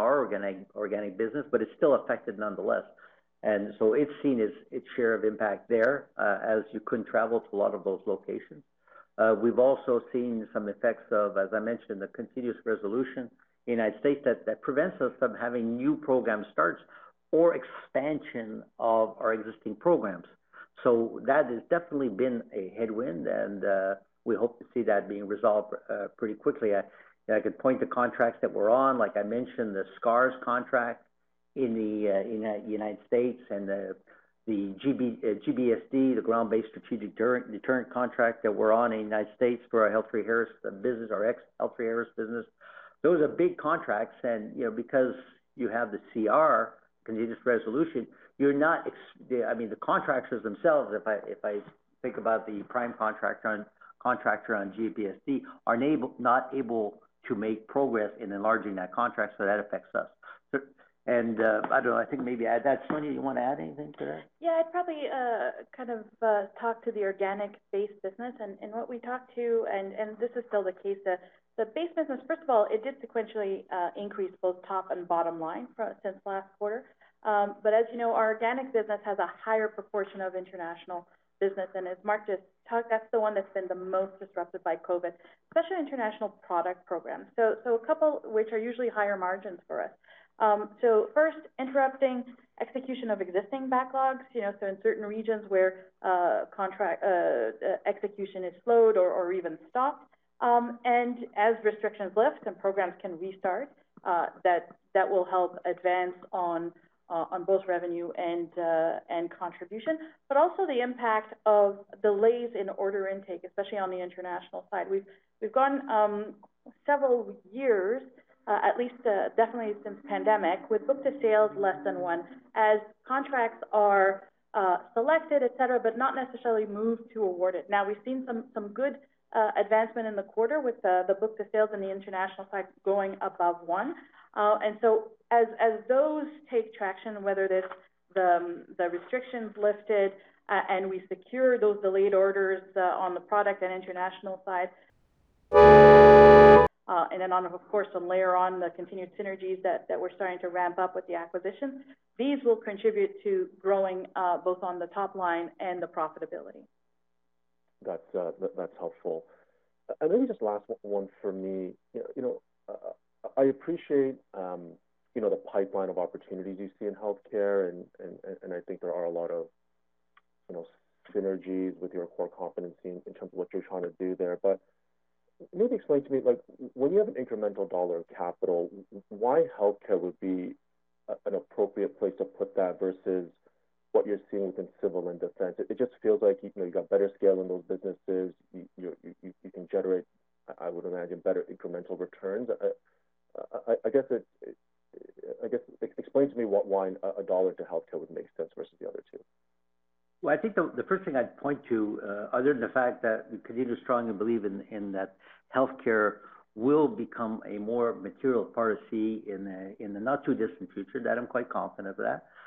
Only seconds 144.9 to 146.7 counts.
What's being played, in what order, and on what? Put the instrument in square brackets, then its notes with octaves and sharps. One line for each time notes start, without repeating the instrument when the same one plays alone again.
[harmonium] D2 G#4 B4 D5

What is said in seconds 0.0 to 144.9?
our organic organic business, but it's still affected nonetheless. And so it's seen its share of impact there, as you couldn't travel to a lot of those locations. Uh, we've also seen some effects of, as I mentioned, the continuing resolution in the United States, that prevents us from having new program starts or expansion of our existing programs. So that has definitely been a headwind, and uh, we hope to see that being resolved uh, pretty quickly. I could point to contracts that we're on, like I mentioned, the SCARS contract in the United States and the GBSD, the uh, Ground Based Strategic Deterrent contract that we're on in the United States for our L3Harris uh, business, our ex-L3Harris business. Those are big contracts, and, you know, because you have the CR, continuing resolution, you're not. I mean, the contractors themselves, if I if I think about the prime contractor on contractor on GBSD, are not able to make progress in enlarging that contract, so that affects us. And, uh, I don't know, I think maybe add that. Sonya, you want to add anything to that? Yeah, I'd probably uh, kind of uh, talk to the organic base business and, and what we talked to, and, and this is still the case. The, the base business, first of all, it did sequentially uh, increase both top and bottom line for, since last quarter. Um, but as you know, our organic business has a higher proportion of international business, and as Marc just talked, that's the one that's been the most disrupted by COVID, especially international product programs. So, so a couple which are usually higher margins for us. Um, so first, interrupting execution of existing backlogs, you know, so in certain regions where uh, contract uh, uh, execution is slowed or, or even stopped. Um, and as restrictions lift and programs can restart, uh, that that will help advance on uh, on both revenue and uh, and contribution, but also the impact of delays in order intake, especially on the international side. We've we've gone um, several years uh, at least uh, definitely since pandemic, with book to sales less than one, as contracts are uh, selected, et cetera, but not necessarily moved to awarded. Now we've seen some some good uh, advancement in the quarter with the, the book to sales and the international side going above one, uh, and so as as those take traction, whether this the um, the restrictions lifted uh, and we secure those delayed orders on the product and international side,